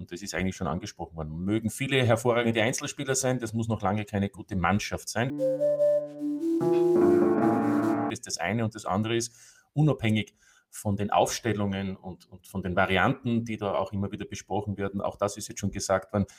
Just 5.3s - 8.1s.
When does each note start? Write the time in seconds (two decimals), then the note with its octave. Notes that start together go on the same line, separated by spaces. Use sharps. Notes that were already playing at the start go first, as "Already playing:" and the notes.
Already playing: D3
5.40 C5
5.59 D5
5.79 D5
6.20 D4
6.40 E4
6.60 E3 F4
6.95 A2
7.01 G2
7.22 A2
7.38 A2
7.42 A#2 E4
7.53 C4
7.61 D4
7.82 E4